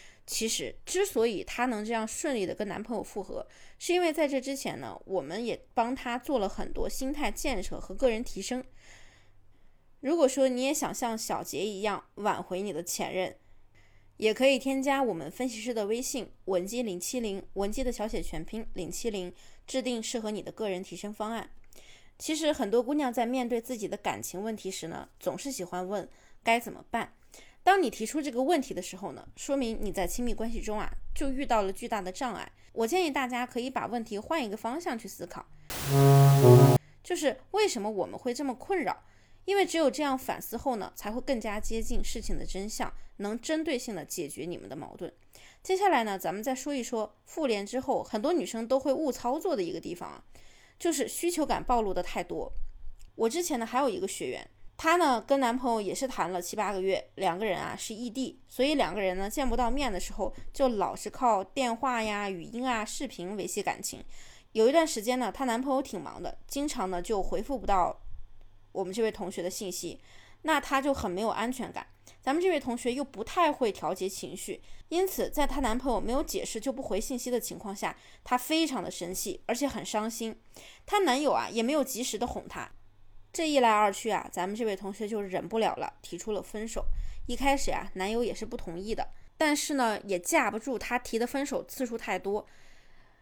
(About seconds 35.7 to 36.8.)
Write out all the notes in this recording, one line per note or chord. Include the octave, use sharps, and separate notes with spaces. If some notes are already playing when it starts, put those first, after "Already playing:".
C#3
B2
C#3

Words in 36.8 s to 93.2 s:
就是为什么我们会这么困扰？因为只有这样反思后呢，才会更加接近事情的真相，能针对性的解决你们的矛盾。接下来呢，咱们再说一说复联之后很多女生都会误操作的一个地方啊，就是需求感暴露的太多。我之前呢还有一个学员。她呢，跟男朋友也是谈了七八个月，两个人啊是异地，所以两个人呢见不到面的时候，就老是靠电话呀、语音啊、视频维系感情。有一段时间呢，她男朋友挺忙的，经常呢就回复不到我们这位同学的信息，那她就很没有安全感。咱们这位同学又不太会调节情绪，因此在她男朋友没有解释就不回信息的情况下，她非常的生气，而且很伤心。她男友啊也没有及时的哄她。这一来二去啊，咱们这位同学就忍不了了，提出了分手。一开始呀，男友也是不同意的，但是呢，也架不住他提的分手次数太多。